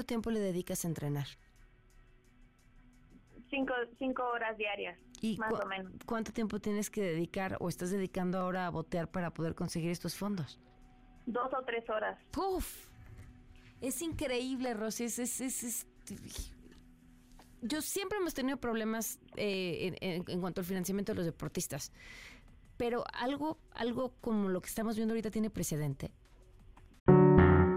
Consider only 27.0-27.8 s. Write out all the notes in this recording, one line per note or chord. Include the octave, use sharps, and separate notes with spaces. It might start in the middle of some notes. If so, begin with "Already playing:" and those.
D3 F#3
F2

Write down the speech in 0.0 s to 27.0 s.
tiempo le dedicas a entrenar? Cinco, cinco horas diarias, ¿Y más o menos. ¿Cuánto tiempo tienes que dedicar o estás dedicando ahora a botear para poder conseguir estos fondos? Dos o tres horas. ¡Puf! Es increíble, Rosy. Es, es, Yo siempre hemos tenido problemas eh, en, cuanto al financiamiento de los deportistas. Pero algo, algo como lo que estamos viendo ahorita tiene precedente.